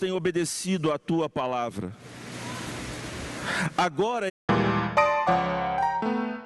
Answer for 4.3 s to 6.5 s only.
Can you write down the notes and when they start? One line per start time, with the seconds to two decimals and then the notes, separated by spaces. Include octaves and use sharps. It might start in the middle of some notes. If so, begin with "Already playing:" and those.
4.49 D#2 A#2 E3 G3 G#3
4.97 D5 A5 C6 D#6 A#6 D7
5.27 C#2 F3 C#5 F#5 D6
5.78 G5 A#5
6.02 A3 B3